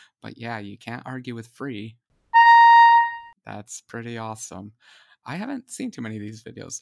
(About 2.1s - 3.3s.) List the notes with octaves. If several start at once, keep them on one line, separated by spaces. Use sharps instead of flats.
A#5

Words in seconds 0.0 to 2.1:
But yeah, you can't argue with free.